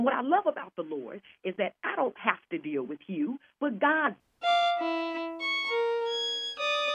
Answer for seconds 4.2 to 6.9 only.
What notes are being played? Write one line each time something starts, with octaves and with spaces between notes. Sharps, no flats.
F5 D6
E4
C#6
A#4
G#6
D5 D#6